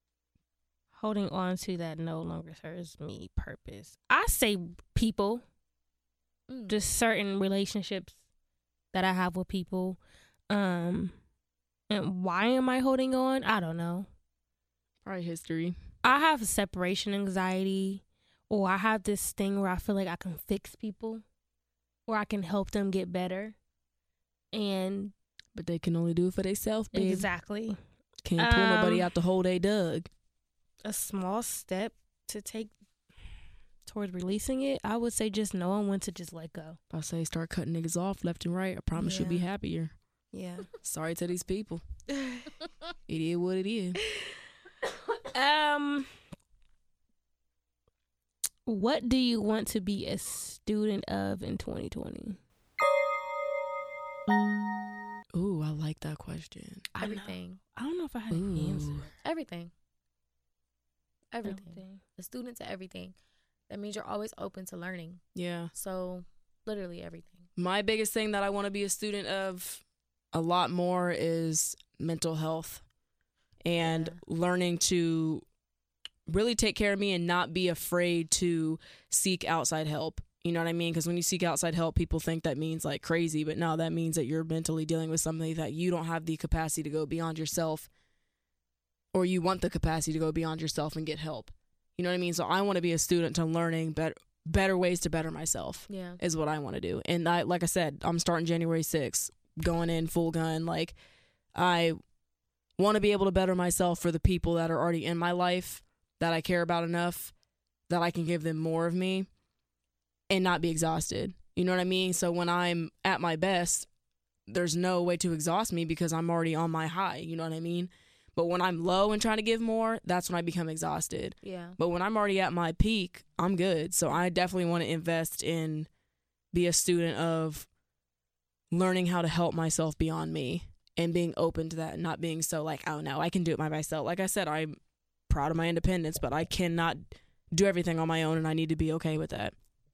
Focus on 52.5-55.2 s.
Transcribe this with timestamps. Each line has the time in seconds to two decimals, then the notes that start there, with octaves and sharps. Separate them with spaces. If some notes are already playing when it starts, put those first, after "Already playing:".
52.79 C#5 D5 A#5 D#6 C7
54.28 G#3 F#5 A#5 A#6